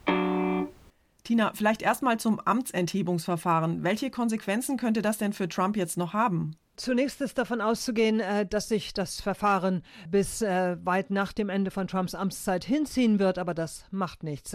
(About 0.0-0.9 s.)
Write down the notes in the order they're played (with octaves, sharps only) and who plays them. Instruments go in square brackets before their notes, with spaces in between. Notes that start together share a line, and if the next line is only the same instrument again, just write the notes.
[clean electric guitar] F#3 D4